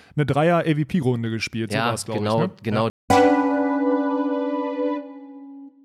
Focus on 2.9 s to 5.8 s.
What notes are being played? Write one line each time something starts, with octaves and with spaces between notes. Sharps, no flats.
C#4 D4 B4 F#5 G5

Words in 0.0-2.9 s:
eine Dreier-AVP-Runde gespielt. So Ja, glaub genau, ich, ne? genau ja.